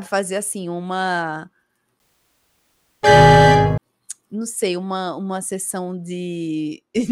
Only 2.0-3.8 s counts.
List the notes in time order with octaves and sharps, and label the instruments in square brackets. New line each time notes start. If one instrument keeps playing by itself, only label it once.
[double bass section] G#1 B2 [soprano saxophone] G#4 [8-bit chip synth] D5 G6 B6